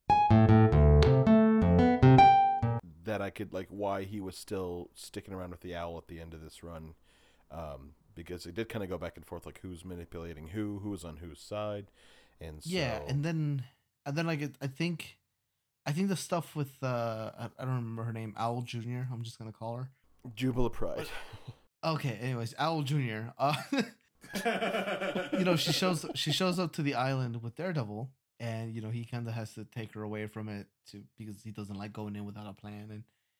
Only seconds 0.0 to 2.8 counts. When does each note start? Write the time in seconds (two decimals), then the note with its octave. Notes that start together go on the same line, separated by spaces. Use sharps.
0.10 G#5
0.31 A2
0.49 A2
0.72 D2
1.06 C3
1.27 A3
1.62 F2
1.79 B3
2.03 C3
2.18 G5
2.62 A#2